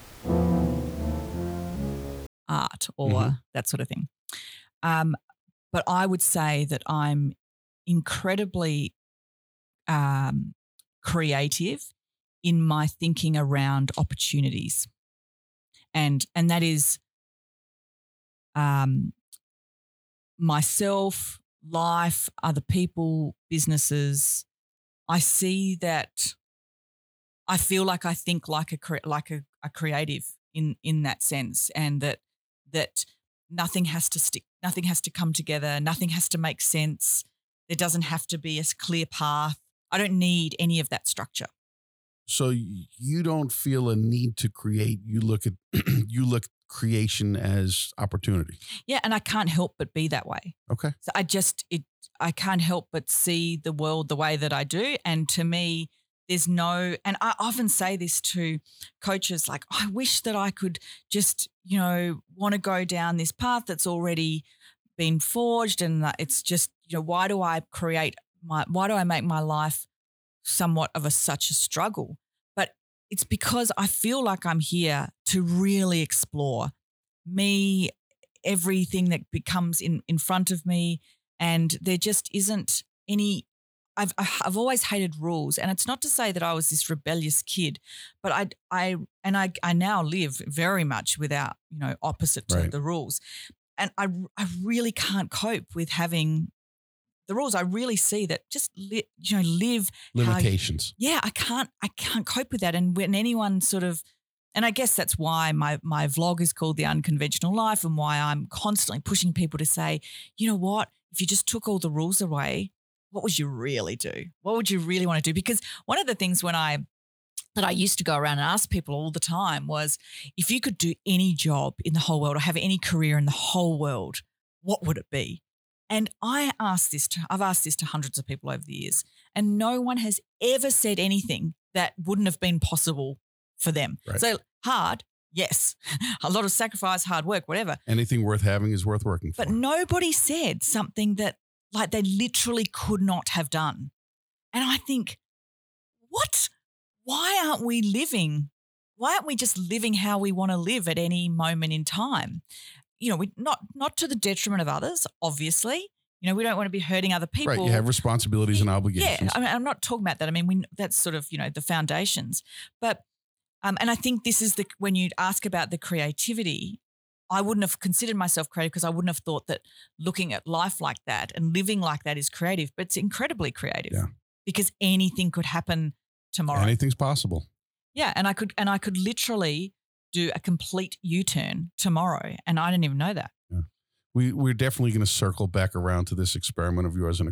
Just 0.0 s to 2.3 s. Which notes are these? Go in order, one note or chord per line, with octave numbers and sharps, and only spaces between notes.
E2 A2 E3 F3 A3 B3
D#2 C3
D#2 E3 A3
F2 F3
C#2 G#3